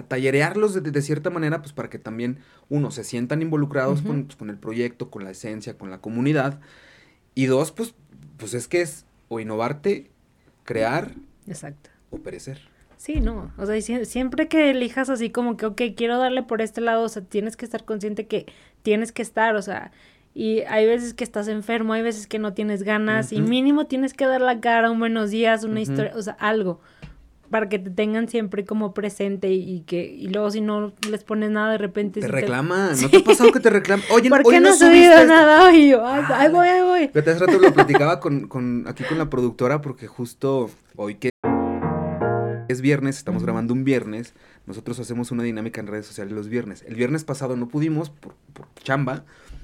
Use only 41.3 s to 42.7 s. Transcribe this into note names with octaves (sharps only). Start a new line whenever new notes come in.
F2 C#3 F3 A#3 C#4
F2 D#3 A#3 D#4
A#2 G#3 F4 A#4